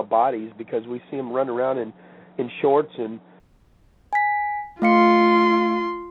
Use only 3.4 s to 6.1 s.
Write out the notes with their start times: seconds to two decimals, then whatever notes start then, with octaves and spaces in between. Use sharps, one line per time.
4.13 G#5 B6
4.82 A3 F4 F5 C6 C#7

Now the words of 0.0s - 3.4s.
bodies because we see them run around in in shorts and